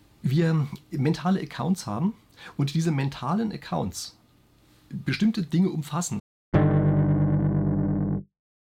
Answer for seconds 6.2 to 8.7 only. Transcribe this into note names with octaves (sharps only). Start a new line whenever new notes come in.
G1 G2 D3 D#3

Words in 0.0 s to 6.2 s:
wir mentale Accounts haben und diese mentalen Accounts bestimmte Dinge umfassen.